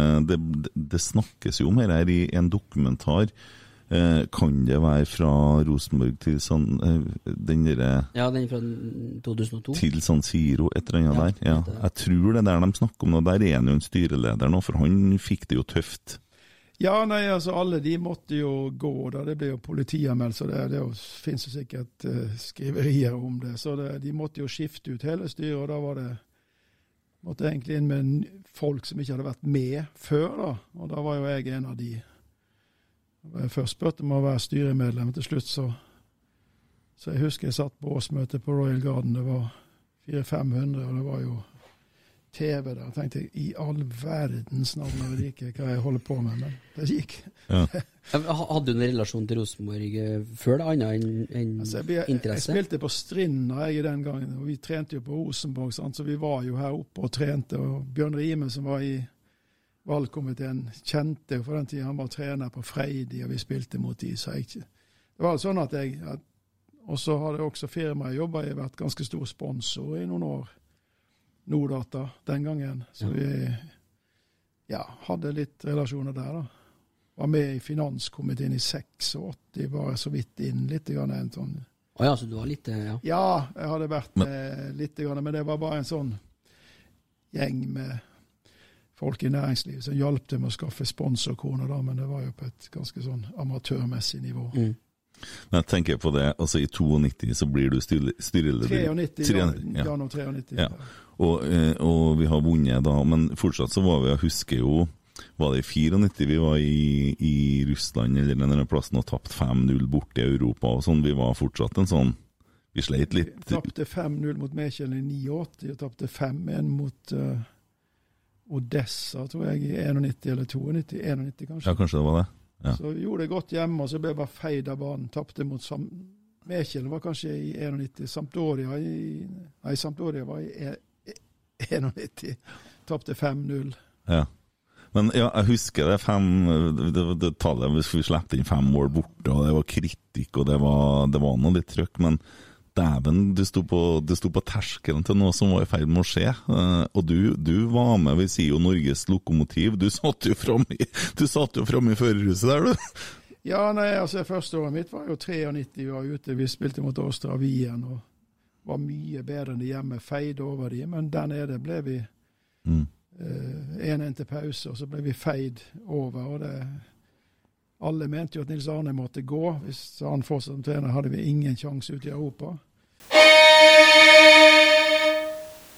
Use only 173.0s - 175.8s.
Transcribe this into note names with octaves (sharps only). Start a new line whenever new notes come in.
D#4 D#5 A6 C#7